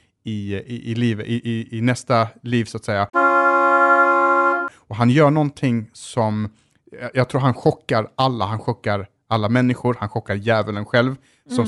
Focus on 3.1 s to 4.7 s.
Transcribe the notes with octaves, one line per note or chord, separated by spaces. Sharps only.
C#4 F4